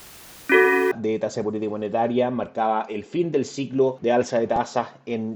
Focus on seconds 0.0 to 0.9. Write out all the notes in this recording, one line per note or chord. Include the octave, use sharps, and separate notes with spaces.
C#4 F#4 A4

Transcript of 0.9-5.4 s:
de tasa política monetaria marcaba el fin del ciclo de alza de tasas en